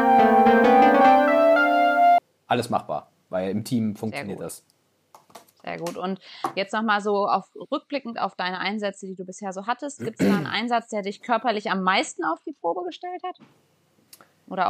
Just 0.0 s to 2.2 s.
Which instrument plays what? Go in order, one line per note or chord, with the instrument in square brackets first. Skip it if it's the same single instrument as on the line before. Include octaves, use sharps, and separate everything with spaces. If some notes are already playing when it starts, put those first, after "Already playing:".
Already playing: [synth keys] A#3 C4 [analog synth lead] G5
[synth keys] A3 B3
[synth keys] A#3 C4 [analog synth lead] G5
[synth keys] B3 C#4
D4
C#4
[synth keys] C4 D4 [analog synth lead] G5
[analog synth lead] E5
F5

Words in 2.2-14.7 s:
alles machbar, weil im Team funktioniert das. Sehr gut. Und jetzt nochmal so auf, rückblickend auf deine Einsätze, die du bisher so hattest. Gibt es da einen Einsatz, der dich körperlich am meisten auf die Probe gestellt hat? Oder